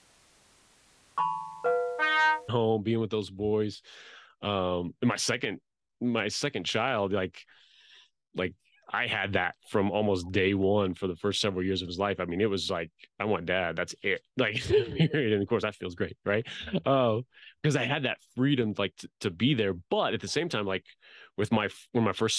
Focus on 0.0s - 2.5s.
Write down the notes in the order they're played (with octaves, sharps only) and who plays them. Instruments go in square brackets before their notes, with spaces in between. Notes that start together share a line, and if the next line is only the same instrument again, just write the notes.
[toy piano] A5 B5 C#6
B4 F5
[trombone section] D#4